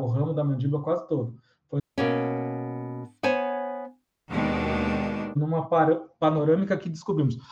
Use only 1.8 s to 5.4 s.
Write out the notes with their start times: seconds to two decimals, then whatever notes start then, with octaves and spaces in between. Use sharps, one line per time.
1.98 B2 A#3 C#4
3.23 B3 C5 C#5 G#5
4.30 D#2 B2 D#3 G#3 D4